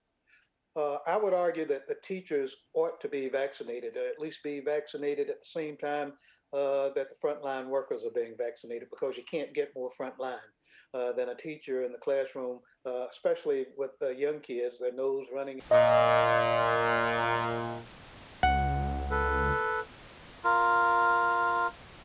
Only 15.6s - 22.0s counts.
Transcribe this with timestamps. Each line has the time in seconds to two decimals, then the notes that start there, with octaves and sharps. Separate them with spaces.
15.71 A#2 D#5
18.43 C#2 F#5
19.11 A4 B4
20.44 F4 A#4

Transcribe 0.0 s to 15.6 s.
Uh, I would argue that the teachers ought to be vaccinated, or at least be vaccinated at the same time uh, that the frontline workers are being vaccinated, because you can't get more frontline uh, than a teacher in the classroom, uh, especially with young kids, their nose running